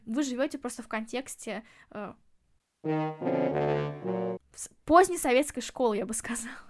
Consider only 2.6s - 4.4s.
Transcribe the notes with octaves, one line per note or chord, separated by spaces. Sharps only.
D#3
B2 D3 F3 C4 C#4
D2 D3
A#2 F#3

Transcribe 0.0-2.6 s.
вы живете просто в контексте э,